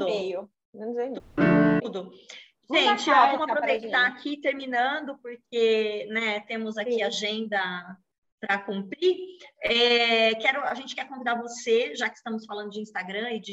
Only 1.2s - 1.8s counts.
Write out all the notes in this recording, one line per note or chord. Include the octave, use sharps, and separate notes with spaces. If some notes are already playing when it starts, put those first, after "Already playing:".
D3 F3 A3